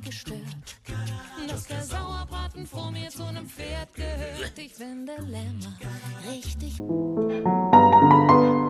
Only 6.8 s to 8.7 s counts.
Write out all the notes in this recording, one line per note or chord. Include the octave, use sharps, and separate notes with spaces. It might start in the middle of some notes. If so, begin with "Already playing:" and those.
Already playing: G#2
E3
A3
F#3
G2 A#5
A#5
D3
B5
B3 C6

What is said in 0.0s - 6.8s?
gestört, dass der Sauerbraten vor mir zu einem Pferd gehört. Ich finde Lämmer richtig